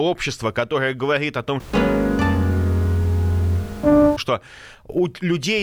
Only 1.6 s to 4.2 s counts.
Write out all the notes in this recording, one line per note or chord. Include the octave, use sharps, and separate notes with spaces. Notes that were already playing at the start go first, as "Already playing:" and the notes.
G#1 F#3 G#3 A#3 B3 C#4
F2 G3 D5 A5
G1 D#2 C#4 D4